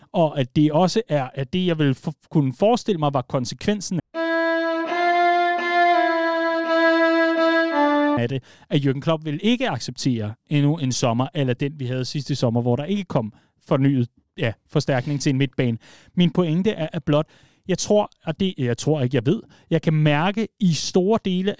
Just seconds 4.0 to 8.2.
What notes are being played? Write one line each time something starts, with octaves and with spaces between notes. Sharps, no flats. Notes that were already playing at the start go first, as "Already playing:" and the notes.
E4
F4
F4
E4
E4
E4
D4